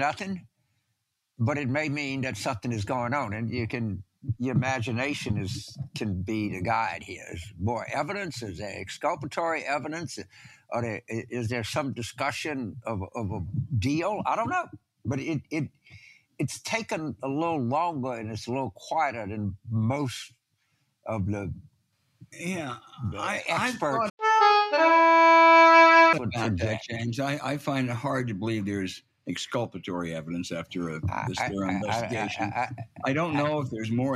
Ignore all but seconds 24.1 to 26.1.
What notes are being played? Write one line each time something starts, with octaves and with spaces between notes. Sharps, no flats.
A4
G#4
D4
E4